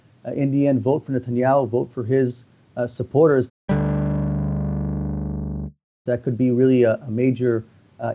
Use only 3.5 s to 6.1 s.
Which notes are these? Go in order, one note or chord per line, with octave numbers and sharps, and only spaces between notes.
D2 D3 G3